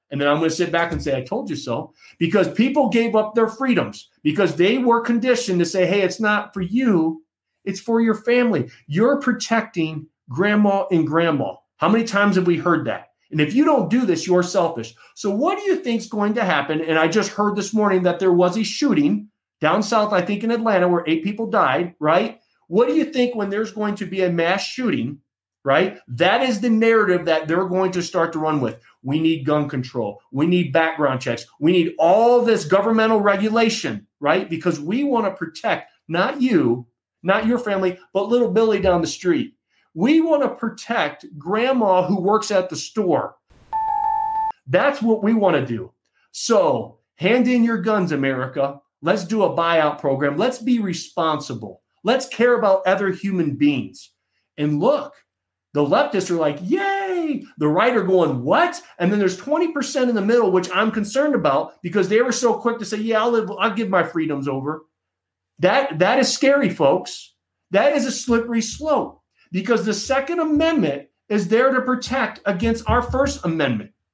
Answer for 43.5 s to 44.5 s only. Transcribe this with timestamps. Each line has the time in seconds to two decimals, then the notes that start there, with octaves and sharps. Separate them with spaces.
43.73 A5
43.88 G#5
44.04 A5
44.35 A5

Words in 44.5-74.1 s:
That's what we want to do. So, hand in your guns, America. Let's do a buyout program. Let's be responsible. Let's care about other human beings. And look, The leftists are like, yay. The right are going, what? And then there's 20% in the middle, which I'm concerned about because they were so quick to say, yeah, I'll live, I'll give my freedoms over. That that is scary, folks. That is a slippery slope because the Second Amendment is there to protect against our First Amendment.